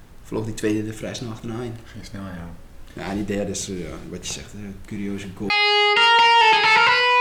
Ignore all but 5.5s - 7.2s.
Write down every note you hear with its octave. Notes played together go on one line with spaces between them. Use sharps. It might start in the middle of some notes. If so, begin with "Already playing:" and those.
Already playing: G#4
A#4
A#4
A4
G#4
A4
A#4
B4